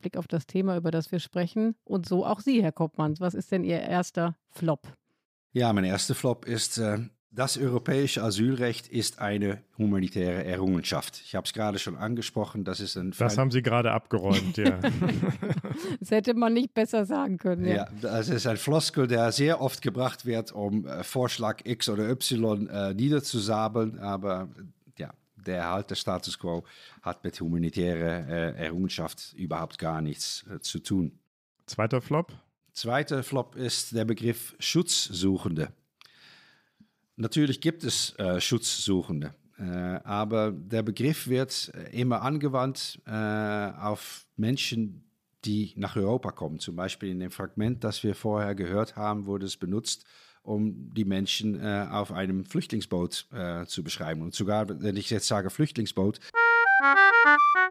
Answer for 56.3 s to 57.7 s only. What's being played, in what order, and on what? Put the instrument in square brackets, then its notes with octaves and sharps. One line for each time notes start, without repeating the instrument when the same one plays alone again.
[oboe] A#4
G5
C#4
G4
A#4
D4
D6
F#4